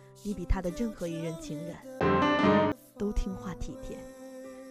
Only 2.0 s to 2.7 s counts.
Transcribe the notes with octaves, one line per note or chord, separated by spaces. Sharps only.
F2 D3 G3 C4
D4
D4
G2 D3 G#3 D#4